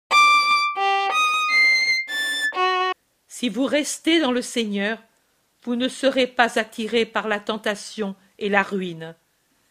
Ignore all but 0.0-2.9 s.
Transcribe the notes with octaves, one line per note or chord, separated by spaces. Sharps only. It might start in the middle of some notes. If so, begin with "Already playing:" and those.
D6
G4
D#6
C7
A6
F#4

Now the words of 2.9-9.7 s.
Si vous restez dans le Seigneur, vous ne serez pas attirés par la tentation et la ruine.